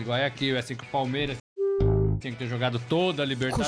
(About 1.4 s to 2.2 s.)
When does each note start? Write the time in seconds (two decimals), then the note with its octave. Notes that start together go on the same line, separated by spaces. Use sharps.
1.58 G4
1.80 G#1